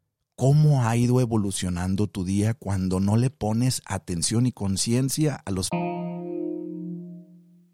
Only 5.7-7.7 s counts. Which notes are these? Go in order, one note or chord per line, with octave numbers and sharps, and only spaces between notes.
F3 D#4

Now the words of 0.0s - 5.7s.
¿Cómo ha ido evolucionando tu día cuando no le pones atención y conciencia a los